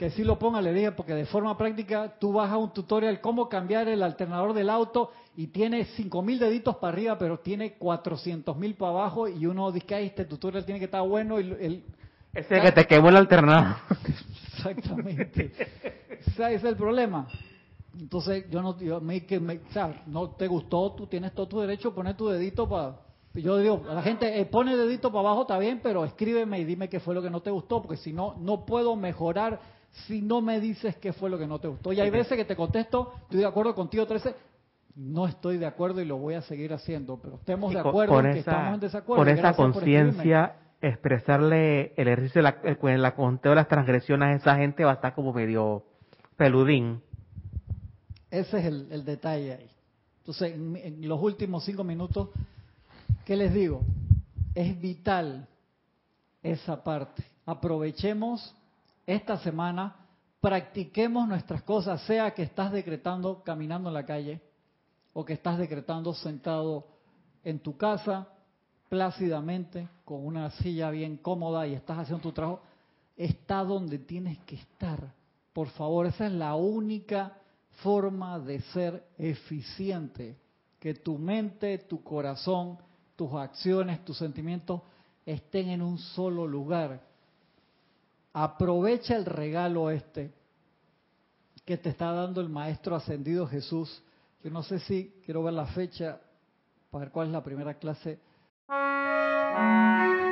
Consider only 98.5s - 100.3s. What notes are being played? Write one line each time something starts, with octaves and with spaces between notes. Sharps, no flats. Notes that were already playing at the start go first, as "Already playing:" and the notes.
C#4
D#5
F#3 A3
F#4